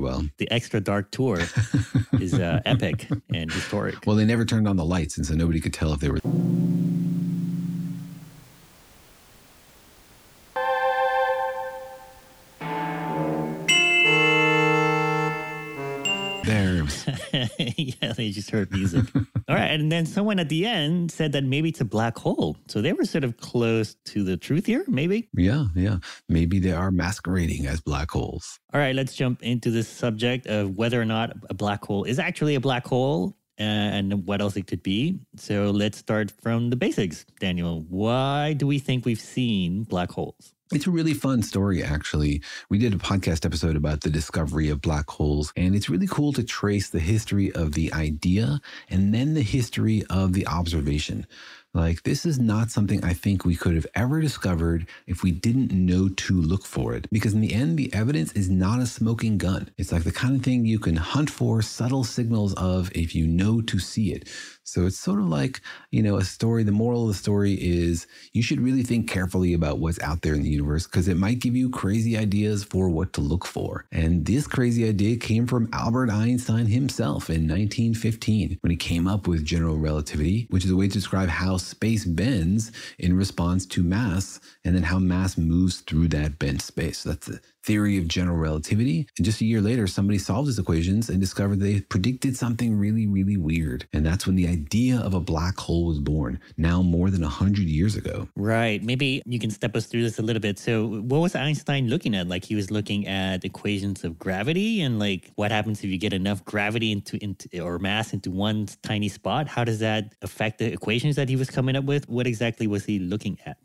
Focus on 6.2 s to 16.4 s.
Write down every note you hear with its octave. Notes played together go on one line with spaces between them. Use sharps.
B2 D3 D#3 F3 C#4
C5 G5 A5
D3 E3 A4
D#2
F4 C7 E7 F#7
D#3 A4
C#3
G3 F7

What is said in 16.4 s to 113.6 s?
there. Was- yeah, they just heard music. All right. And then someone at the end said that maybe it's a black hole. So they were sort of close to the truth here, maybe. yeah, yeah. Maybe they are masquerading as black holes. All right, let's jump into this subject of whether or not a black hole is actually a black hole and what else it could be. So let's start from the basics, Daniel. Why do we think we've seen black holes? It's a really fun story, actually. We did a podcast episode about the discovery of black holes, and it's really cool to trace the history of the idea and then the history of the observation. Like, this is not something I think we could have ever discovered if we didn't know to look for it. Because in the end, the evidence is not a smoking gun. It's like the kind of thing you can hunt for subtle signals of if you know to see it. So it's sort of like, you know, a story. The moral of the story is you should really think carefully about what's out there in the universe because it might give you crazy ideas for what to look for. And this crazy idea came from Albert Einstein himself in 1915 when he came up with general relativity, which is a way to describe how space bends in response to mass and then how mass moves through that bent space. That's the theory of general relativity. And just a year later, somebody solved his equations and discovered they predicted something really, really weird. And that's when the idea of a black hole was born, now more than 100 years ago. Right. Maybe you can step us through this a little bit. So, what was Einstein looking at? Like, he was looking at equations of gravity and like what happens if you get enough gravity into, into or mass into one tiny spot? How does that affect the equations that he was coming up with? What exactly was he looking at?